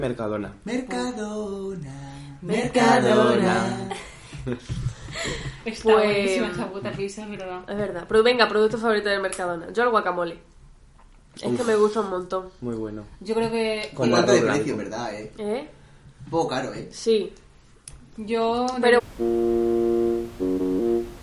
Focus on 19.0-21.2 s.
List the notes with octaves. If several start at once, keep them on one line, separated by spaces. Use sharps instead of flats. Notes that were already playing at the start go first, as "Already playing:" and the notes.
A#2
F#2
F#2
A#2